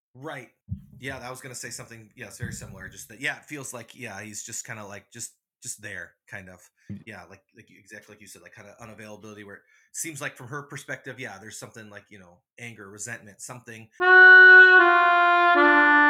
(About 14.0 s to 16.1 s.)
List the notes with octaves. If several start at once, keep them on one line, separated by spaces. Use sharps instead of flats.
F#4
F4
D4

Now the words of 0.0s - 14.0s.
Right. Yeah. I was gonna say something. Yes. Very similar. Just that. Yeah. It feels like yeah. He's just kind of like just just there, kind of. Mm. Yeah. Like like exactly like you said, like kind of unavailability where it seems like from her perspective, yeah, there's something like you know anger, resentment, something.